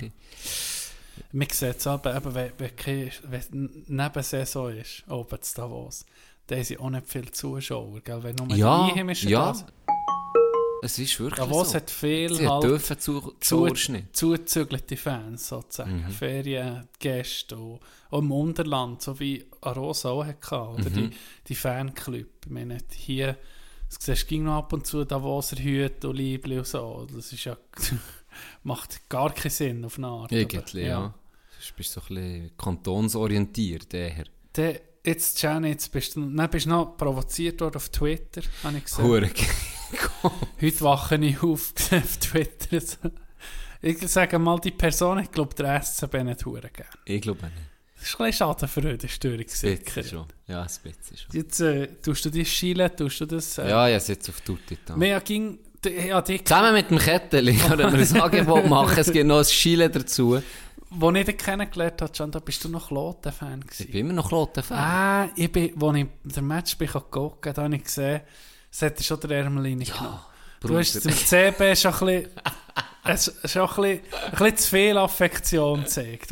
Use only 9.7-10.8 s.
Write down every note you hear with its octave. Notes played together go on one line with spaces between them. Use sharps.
G#5
C#6
A#4
C6